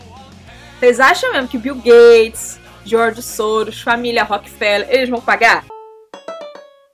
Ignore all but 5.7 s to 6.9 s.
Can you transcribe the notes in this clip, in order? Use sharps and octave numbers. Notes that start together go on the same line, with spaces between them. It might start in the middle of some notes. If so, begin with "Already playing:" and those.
Already playing: A4
C#5
E5
D5
C#5